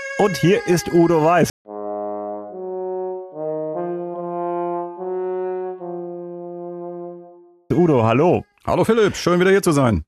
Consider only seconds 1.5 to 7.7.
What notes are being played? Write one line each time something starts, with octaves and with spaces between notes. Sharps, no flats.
G#2
F#3
D#3
F3
F3
F#3
F3